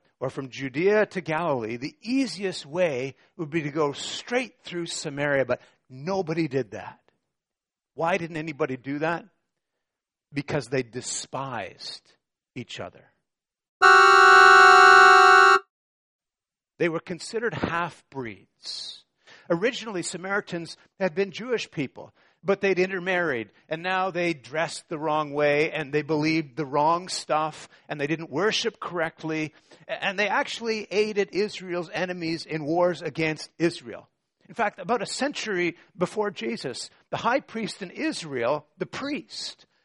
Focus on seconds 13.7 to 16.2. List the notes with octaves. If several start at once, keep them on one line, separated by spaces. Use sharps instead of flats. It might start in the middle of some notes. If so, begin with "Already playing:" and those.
F#4 G4 F#5 E6 F6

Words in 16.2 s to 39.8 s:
They were considered half breeds. Originally, Samaritans had been Jewish people, but they'd intermarried, and now they dressed the wrong way, and they believed the wrong stuff, and they didn't worship correctly, and they actually aided Israel's enemies in wars against Israel. In fact, about a century before Jesus, the high priest in Israel, the priest,